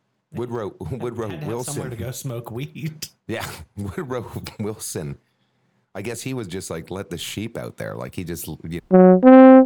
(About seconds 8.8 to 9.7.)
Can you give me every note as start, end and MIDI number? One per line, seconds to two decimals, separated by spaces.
8.92 9.13 54
9.24 9.59 60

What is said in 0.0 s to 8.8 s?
Woodrow Woodrow to somewhere to go smoke weed. Yeah. Woodrow Wilson. I guess he was just like let the sheep out there, like he just you